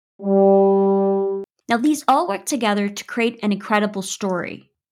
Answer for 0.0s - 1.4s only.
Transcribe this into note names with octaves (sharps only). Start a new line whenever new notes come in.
G3